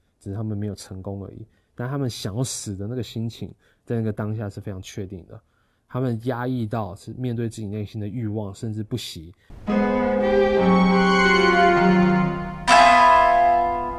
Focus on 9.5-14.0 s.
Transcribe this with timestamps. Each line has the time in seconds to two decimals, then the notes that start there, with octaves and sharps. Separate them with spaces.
9.67 G#3 B3 G#4 C5
10.21 G4
10.56 G#2 F#3 C4 C#6
10.88 G4 C6 F#6 C#7
11.25 F4 F#4
11.76 D#3 F#3
12.68 B3 F4 E5 G#5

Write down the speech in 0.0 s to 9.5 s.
只是他们没有成功而已，但他们想要死的那个心情，在那个当下是非常确定的。他们压抑到是面对自己内心的欲望，甚至不惜